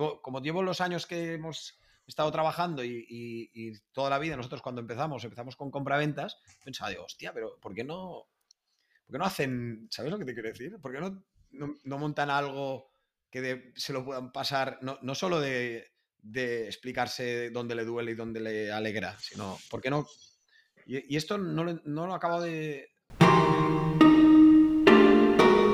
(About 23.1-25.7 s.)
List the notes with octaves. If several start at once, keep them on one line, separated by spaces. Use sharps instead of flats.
D#3 E3 F#4 G4 E5 C6
D#4
A3 A#3 D4 F4 G4
G#3 F#4 A#4 B4